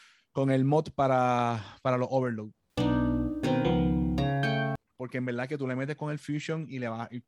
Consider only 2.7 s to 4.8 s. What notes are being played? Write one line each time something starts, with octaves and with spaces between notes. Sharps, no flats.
B1 B3 D4 D#4
B2 D#3 C4 A#4 B4
C#2 F3 B3
C#3 A#5
A3 G5 C#6 G6